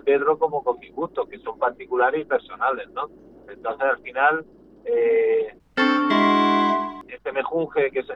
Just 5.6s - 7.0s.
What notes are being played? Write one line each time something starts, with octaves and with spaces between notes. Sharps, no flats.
C4 D4 A4 C#6 F6
G#3 E4 F#4 C6